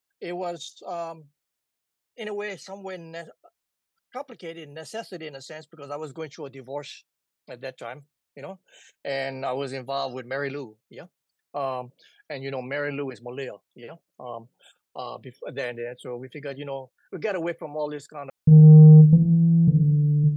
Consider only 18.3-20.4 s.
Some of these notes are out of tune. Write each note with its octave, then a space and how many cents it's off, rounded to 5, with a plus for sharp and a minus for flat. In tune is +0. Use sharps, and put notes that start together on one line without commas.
D#3 -10
E3 +15
D3 +10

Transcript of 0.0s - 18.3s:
It was um, in a way somewhere ne- complicated necessity in a sense because I was going through a divorce at that time, you know, and I was involved with Mary Lou, yeah, um, and you know Mary Lou is Malaya, yeah. Um, uh, before then, so we figured, you know, we got away from all this kind